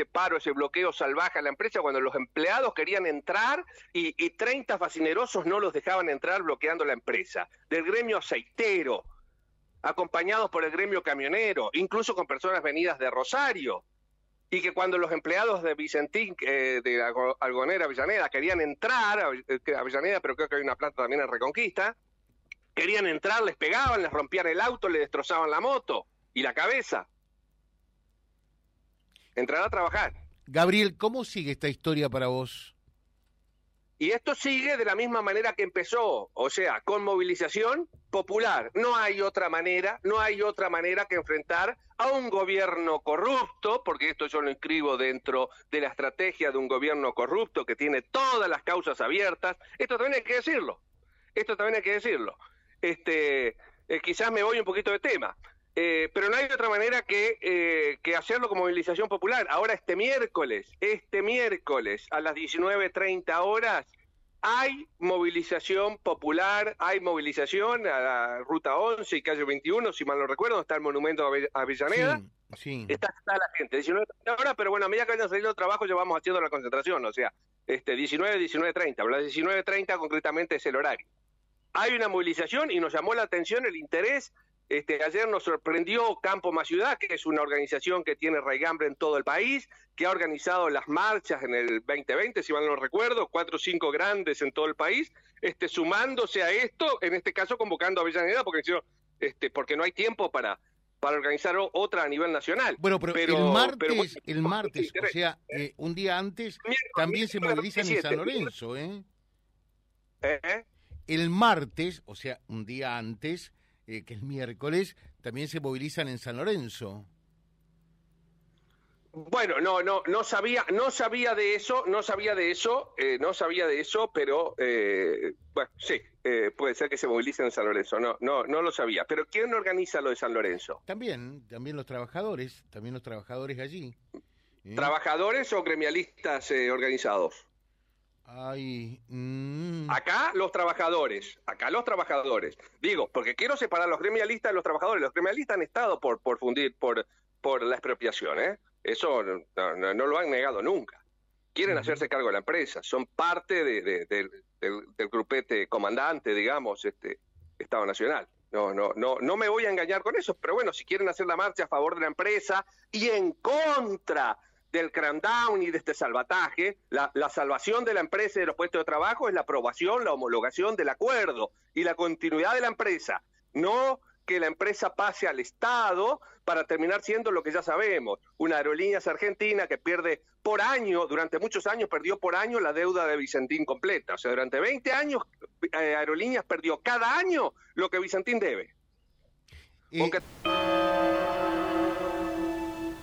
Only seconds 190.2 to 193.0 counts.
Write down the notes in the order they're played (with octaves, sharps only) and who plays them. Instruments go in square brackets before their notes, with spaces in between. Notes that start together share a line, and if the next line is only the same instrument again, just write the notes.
[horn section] F3 F#3 [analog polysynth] E4 A5 [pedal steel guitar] D#5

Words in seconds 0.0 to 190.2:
paro, ese bloqueo salvaje a la empresa cuando los empleados querían entrar y, y 30 fascinerosos no los dejaban entrar bloqueando la empresa. Del gremio aceitero, acompañados por el gremio camionero, incluso con personas venidas de Rosario. Y que cuando los empleados de Vicentín, eh, de Algonera Avellaneda, querían entrar a Avellaneda, pero creo que hay una planta también en Reconquista, querían entrar, les pegaban, les rompían el auto, les destrozaban la moto y la cabeza. Entrar a trabajar. Gabriel, ¿cómo sigue esta historia para vos? Y esto sigue de la misma manera que empezó, o sea, con movilización popular. No hay otra manera, no hay otra manera que enfrentar a un gobierno corrupto, porque esto yo lo inscribo dentro de la estrategia de un gobierno corrupto que tiene todas las causas abiertas. Esto también hay que decirlo. Esto también hay que decirlo este, eh, quizás me voy un poquito de tema. Eh, pero no hay otra manera que, eh, que hacerlo como movilización popular. Ahora este miércoles, este miércoles a las 19.30 horas, hay movilización popular, hay movilización a la Ruta 11 y Calle 21, si mal no recuerdo, está el monumento a Avellaneda. Sí, Está, la gente, 19.30 horas, pero bueno, a medida que vayan saliendo trabajo ya vamos haciendo la concentración, o sea, este 19, 19.30, a las 19.30 concretamente es el horario hay una movilización y nos llamó la atención el interés. Este, ayer nos sorprendió Campo Más Ciudad, que es una organización que tiene raigambre en todo el país, que ha organizado las marchas en el 2020, si mal no recuerdo, cuatro o cinco grandes en todo el país, este, sumándose a esto, en este caso convocando a Avellaneda, porque, este, porque no hay tiempo para, para organizar otra a nivel nacional. Bueno, pero, el martes, el martes o sea, eh, un día antes, también se movilizan en San Lorenzo, ¿eh? ¿Eh? El martes, o sea, un día antes, eh, que el miércoles, también se movilizan en San Lorenzo. Bueno, no, no, no sabía, no sabía de eso, no sabía de eso, eh, no sabía de eso, pero eh, bueno, sí, puede ser que se movilicen en San Lorenzo. No, no, no lo sabía. Pero ¿quién organiza lo de San Lorenzo? También, también los trabajadores, también los trabajadores allí. ¿Trabajadores o gremialistas organizados? Ay, mm. Acá los trabajadores, acá los trabajadores. Digo, porque quiero separar los gremialistas de los trabajadores. Los gremialistas han estado por, por fundir, por, por la expropiación, ¿eh? Eso no, lo han negado nunca. Quieren hacerse cargo de la empresa, son parte de, del, del, grupete comandante, digamos, este Estado Nacional. No, no, no, no me voy a engañar con eso, pero bueno, si quieren hacer la marcha a favor de la empresa y en contra del cramdown y de este salvataje, la, salvación de la empresa y de los puestos de trabajo es la aprobación, la homologación del acuerdo y la continuidad de la empresa, no que la empresa pase al Estado para terminar siendo lo que ya sabemos, una aerolínea argentina que pierde por año, durante muchos años perdió por año la deuda de Vicentín completa, o sea, durante 20 años eh, Aerolíneas perdió cada año lo que Vicentín debe. Aunque